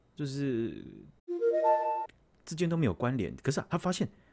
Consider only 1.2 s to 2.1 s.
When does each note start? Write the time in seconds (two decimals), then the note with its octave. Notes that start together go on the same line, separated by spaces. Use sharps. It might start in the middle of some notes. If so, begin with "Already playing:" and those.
1.28 F4
1.40 A#4
1.52 D#5
1.64 A5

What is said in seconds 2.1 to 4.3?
之间都没有关联，可是啊，他发现，